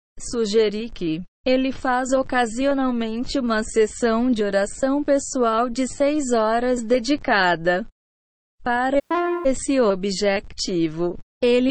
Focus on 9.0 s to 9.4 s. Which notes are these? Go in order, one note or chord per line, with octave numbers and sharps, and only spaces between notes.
E4
F4